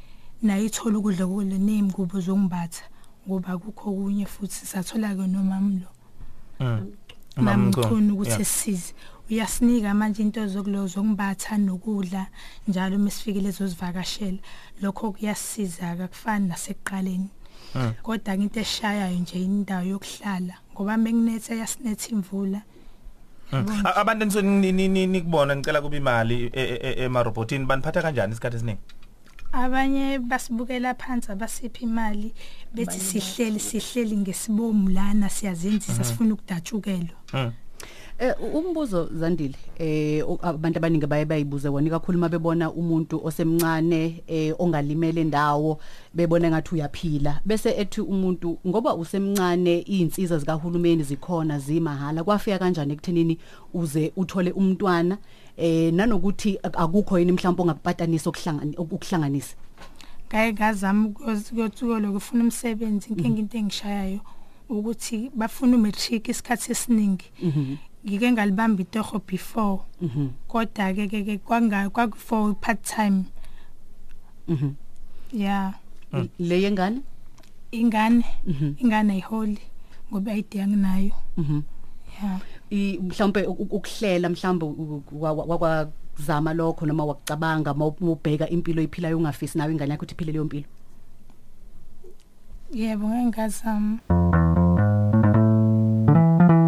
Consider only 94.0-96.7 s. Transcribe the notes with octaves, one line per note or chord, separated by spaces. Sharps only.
F2
E2
F2
G#2
A2
G#2
A2
D3
E3
F3
E3